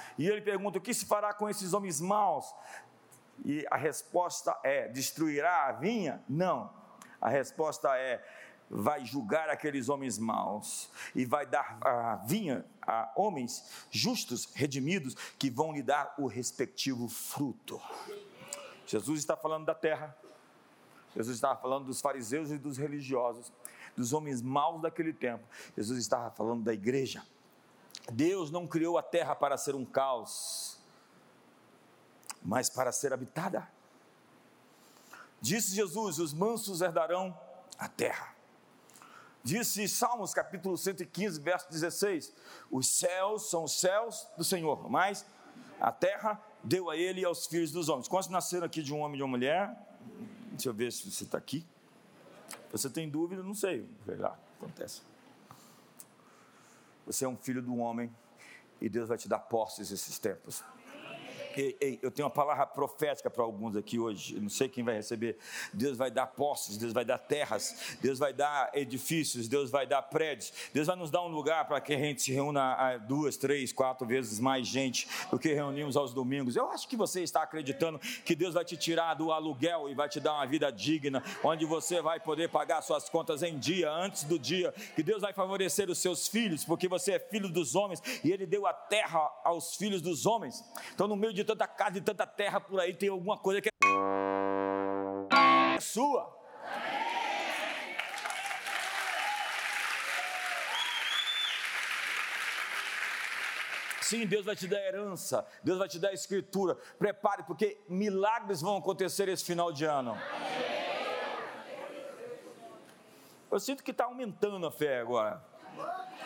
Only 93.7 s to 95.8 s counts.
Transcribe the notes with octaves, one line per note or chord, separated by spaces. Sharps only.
G2 C#6 C#7 D#7
C4 E4 C5 G#5 C#6 F6